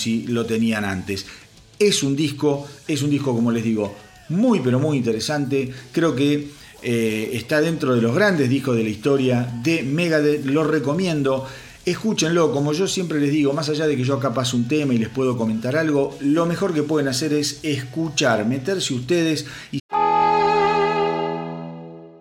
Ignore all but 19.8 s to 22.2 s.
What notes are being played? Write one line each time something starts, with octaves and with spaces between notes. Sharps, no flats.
E2 G#4 G#5 A5 D#6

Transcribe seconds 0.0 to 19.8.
si lo tenían antes. Es un disco, es un disco, como les digo, muy pero muy interesante. Creo que eh, está dentro de los grandes discos de la historia de Megadeth, lo recomiendo. Escúchenlo, como yo siempre les digo, más allá de que yo acá paso un tema y les puedo comentar algo, lo mejor que pueden hacer es escuchar, meterse ustedes y